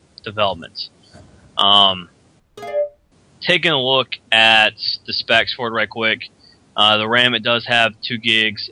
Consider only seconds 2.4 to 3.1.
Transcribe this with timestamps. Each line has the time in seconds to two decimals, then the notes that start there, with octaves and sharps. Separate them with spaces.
2.57 G#4
2.62 F5
2.67 D5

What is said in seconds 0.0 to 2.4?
development. Um,